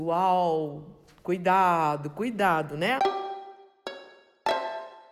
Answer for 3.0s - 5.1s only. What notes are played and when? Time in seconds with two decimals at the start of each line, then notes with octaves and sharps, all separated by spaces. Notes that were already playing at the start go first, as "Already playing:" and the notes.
3.01 G4 G5
3.87 C#5
4.46 C5 E5 A5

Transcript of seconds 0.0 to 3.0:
Uau! Cuidado, cuidado, né?